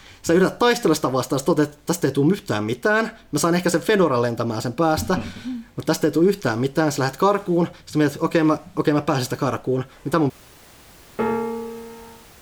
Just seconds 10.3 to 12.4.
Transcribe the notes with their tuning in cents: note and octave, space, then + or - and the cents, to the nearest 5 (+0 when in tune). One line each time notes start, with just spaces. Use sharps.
A#3 -25 G#4 +45